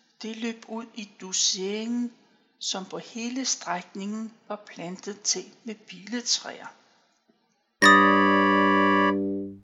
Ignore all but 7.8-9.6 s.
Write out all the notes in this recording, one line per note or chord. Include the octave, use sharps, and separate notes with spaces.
G2 C#5 D5 B5 D#6 A6 A#6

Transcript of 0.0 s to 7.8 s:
det løb ud i Duseringen, som på hele strækningen var plantet til med biletræer.